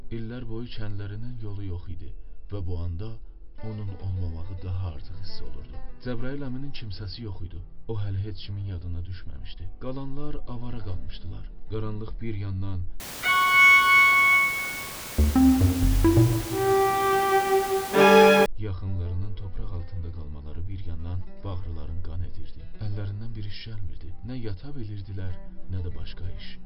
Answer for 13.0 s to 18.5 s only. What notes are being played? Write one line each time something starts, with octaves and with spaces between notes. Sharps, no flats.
F#5 C#6
D2
C4
F#2
F1
E4
A#2
G4
D3 G3 G#5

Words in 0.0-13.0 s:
İllər boyu kəndlərinin yolu yox idi və bu anda onun olmamağı daha artıq hiss olurdu. Cəbrayıl əminin kimsəsi yox idi. O hələ heç kimin yadına düşməmişdi. Qalanlar avara qalmışdılar. Qaranlıq bir yandan